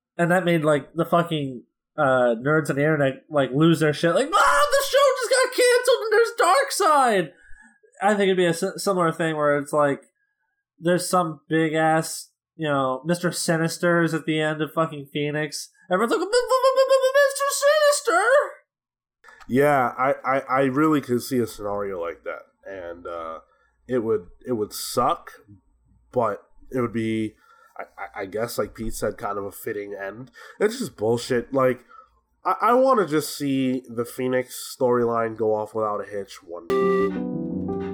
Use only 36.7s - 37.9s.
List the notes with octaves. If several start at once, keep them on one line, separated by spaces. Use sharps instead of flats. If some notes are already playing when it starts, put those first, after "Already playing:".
Already playing: F#3 C4 E4 G4
F#3
D4
B3
E3
F#2
G4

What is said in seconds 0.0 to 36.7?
and that made like the fucking uh, nerds on the internet like lose their shit. Like, ah, the show just got canceled and there's Darkseid. I think it'd be a similar thing where it's like there's some big ass, you know, Mister Sinister is at the end of fucking Phoenix. Everyone's like, Mister Sinister. Yeah, I, I, I really could see a scenario like that, and uh, it would it would suck, but it would be I, I, guess, like Pete said, kind of a fitting end. It's just bullshit. Like, I, I want to just see the Phoenix storyline go off without a hitch one